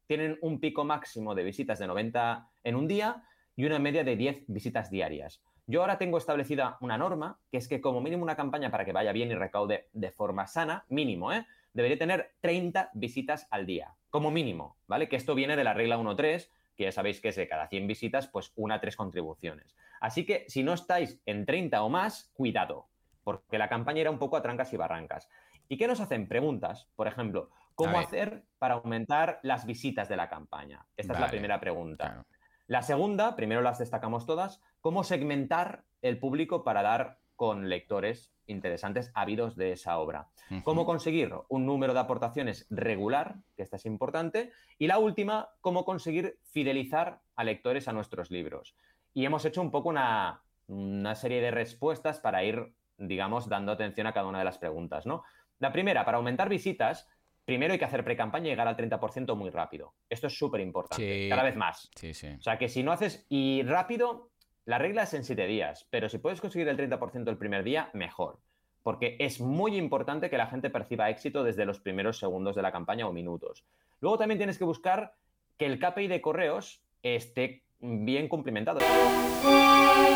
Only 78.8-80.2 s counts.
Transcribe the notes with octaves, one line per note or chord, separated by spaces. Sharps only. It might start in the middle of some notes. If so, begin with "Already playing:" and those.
Already playing: B3 E4 G4
C#4 G4 D6